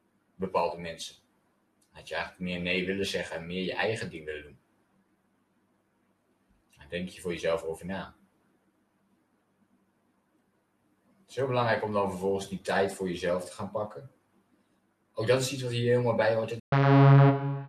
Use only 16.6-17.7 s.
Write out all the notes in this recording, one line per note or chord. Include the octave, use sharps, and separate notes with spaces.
C#3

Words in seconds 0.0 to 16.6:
bepaalde mensen? Had je eigenlijk meer nee willen zeggen en meer je eigen ding willen doen? Daar denk je voor jezelf over na. Het is heel belangrijk om dan vervolgens die tijd voor jezelf te gaan pakken. Ook dat is iets wat hier helemaal bij hoort.